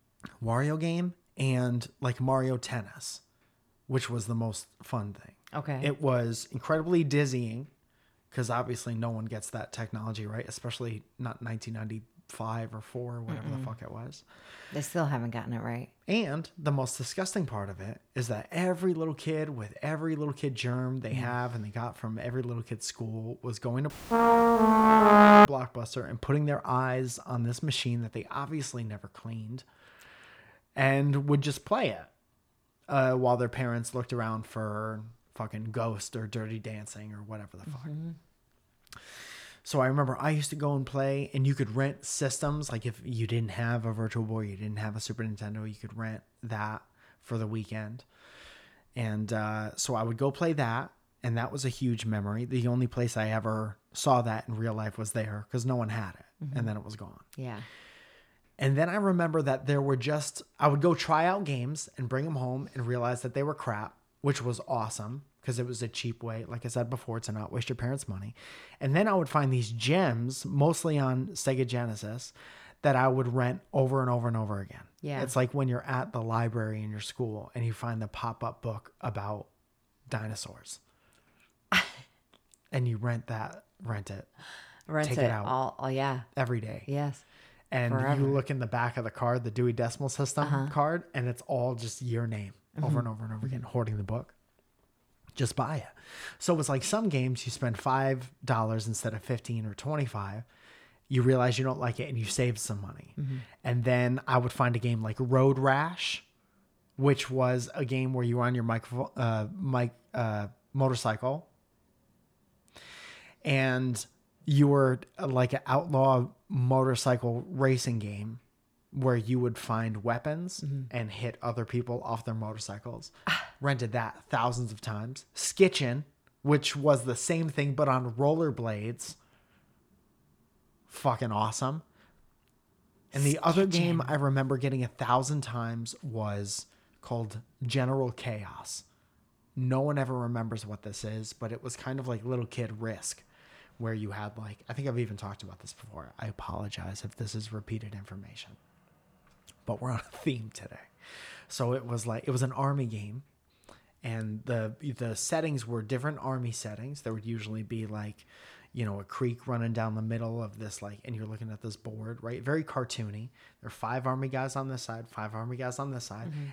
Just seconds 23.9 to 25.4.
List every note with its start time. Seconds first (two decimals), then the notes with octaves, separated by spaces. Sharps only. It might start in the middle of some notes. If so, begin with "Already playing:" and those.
24.12 A#3
24.57 A3
25.02 G#3